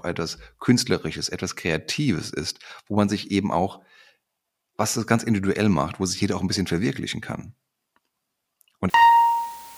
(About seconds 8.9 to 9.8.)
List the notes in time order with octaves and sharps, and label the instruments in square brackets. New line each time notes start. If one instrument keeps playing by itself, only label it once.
[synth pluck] A#5